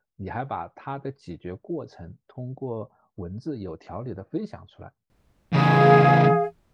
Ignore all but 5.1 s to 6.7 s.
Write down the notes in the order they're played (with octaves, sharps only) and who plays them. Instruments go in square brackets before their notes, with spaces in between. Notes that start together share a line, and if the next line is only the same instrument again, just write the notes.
[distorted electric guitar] E2 C#3 [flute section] G#4 F5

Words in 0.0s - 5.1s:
你还把它的解决过程通过文字有条理的分享出来，